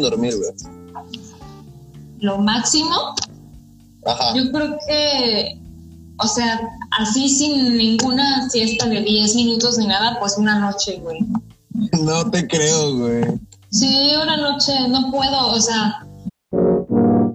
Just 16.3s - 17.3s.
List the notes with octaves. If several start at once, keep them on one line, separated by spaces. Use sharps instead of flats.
A#1 D#2 C#3 F#3
G2 A#2 E3 F#3 G#3 A#3